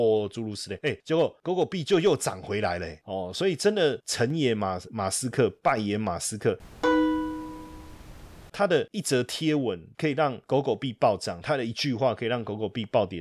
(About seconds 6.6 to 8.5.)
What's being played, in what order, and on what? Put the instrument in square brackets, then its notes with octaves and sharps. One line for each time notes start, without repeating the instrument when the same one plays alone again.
[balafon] D#4 [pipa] B4